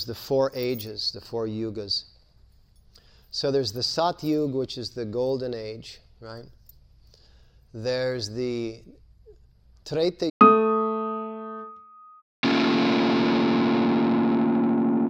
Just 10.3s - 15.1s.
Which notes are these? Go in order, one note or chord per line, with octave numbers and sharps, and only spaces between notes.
A3 D#6
A3 A#3 C#4 F4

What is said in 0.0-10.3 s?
the four ages, the four yugas. So there's the Satyug, which is the golden age, right? There's the Treta